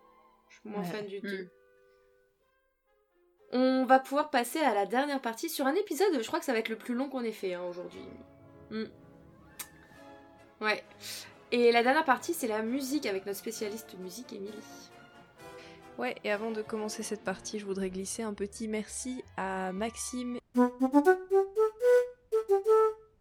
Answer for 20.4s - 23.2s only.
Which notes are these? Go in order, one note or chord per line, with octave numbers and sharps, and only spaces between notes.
B3
C4
D4
F#4
G4
A4
B4
A4
G4
A4